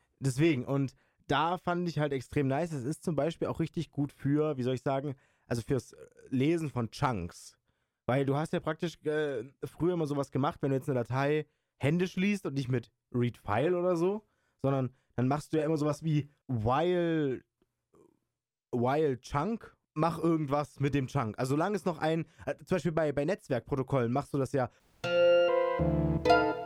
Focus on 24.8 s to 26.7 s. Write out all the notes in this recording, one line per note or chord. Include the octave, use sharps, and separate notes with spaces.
F3 F6
B4 C5
D2 E3
D#4 A4 B4 F5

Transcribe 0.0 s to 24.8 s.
Deswegen, und da fand ich halt extrem nice. Es ist zum Beispiel auch richtig gut für, wie soll ich sagen, also fürs Lesen von Chunks. Weil du hast ja praktisch äh, früher immer sowas gemacht, wenn du jetzt eine Datei händisch liest und nicht mit Read File oder so, sondern dann machst du ja immer sowas wie while, while chunk, mach irgendwas mit dem Chunk. Also solange es noch ein, äh, zum Beispiel bei, bei Netzwerkprotokollen machst du das ja